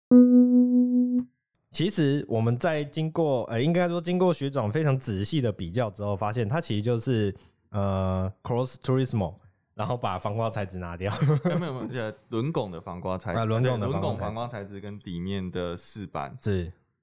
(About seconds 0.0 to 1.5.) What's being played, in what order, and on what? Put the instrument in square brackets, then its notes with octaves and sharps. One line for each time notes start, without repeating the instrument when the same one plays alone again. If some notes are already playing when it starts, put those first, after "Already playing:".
[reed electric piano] B3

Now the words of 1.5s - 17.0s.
其实我们在经过呃，应该说经过学长非常仔细的比较之后，发现它其实就是 呃 Cross Turismo。然后把防刮材质拿掉，没有没有，这轮拱的防刮材质，轮拱的轮拱防刮材质跟底面的饰板是。